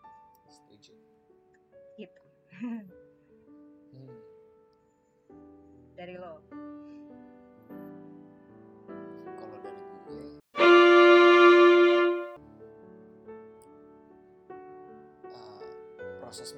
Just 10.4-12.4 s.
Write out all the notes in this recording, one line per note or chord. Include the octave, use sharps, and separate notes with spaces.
F4 D5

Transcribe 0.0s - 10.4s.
Setuju. Gitu. Hmm. dari lo